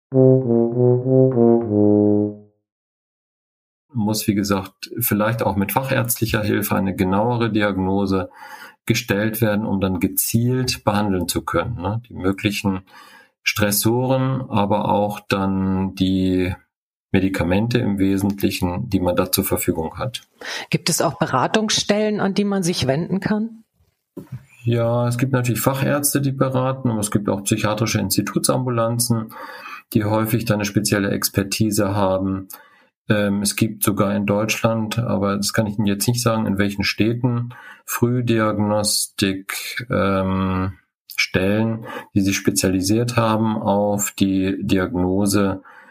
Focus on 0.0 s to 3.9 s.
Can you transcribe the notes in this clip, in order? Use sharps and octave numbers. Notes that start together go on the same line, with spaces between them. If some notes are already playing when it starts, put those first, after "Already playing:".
C3
A#2
B2
C3
A#2
G#2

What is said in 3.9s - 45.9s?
muss, wie gesagt, vielleicht auch mit fachärztlicher Hilfe eine genauere Diagnose gestellt werden, um dann gezielt behandeln zu können. Ne? Die möglichen Stressoren, aber auch dann die Medikamente im Wesentlichen, die man da zur Verfügung hat. Gibt es auch Beratungsstellen, an die man sich wenden kann? Ja, es gibt natürlich Fachärzte, die beraten, aber es gibt auch psychiatrische Institutsambulanzen, die häufig da eine spezielle Expertise haben. Ähm, es gibt sogar in Deutschland, aber das kann ich Ihnen jetzt nicht sagen, in welchen Städten, Frühdiagnostik, ähm, Stellen, die sich spezialisiert haben auf die Diagnose